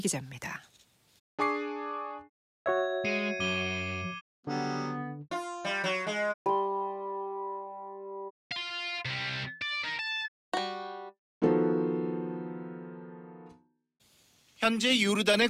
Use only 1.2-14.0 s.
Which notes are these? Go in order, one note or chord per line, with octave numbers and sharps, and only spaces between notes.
D4 G#4 G#5 C#6 D6 C7
F#4 C#5 E5 G#6
G#3 C7 C#7 D#7
F#2 D6 D#7 G7
D3 F#3 G3 B3
F4
G3
F#3
G#3
G3 C6
F5 C6
C3 G3
D5
A#4 D#5
A5
G3 F#4
D#3 F3 B3 F#4 A4 C5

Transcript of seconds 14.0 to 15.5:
현재 요르단의